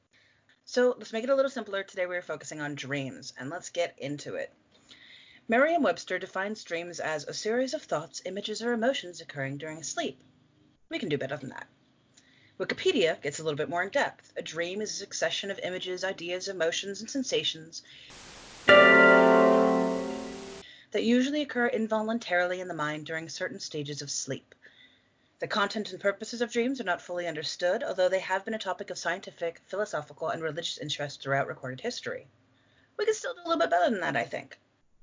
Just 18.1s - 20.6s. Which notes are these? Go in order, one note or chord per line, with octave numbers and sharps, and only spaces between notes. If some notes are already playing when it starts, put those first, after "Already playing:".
F#3 A3 C4 G4 D5 F6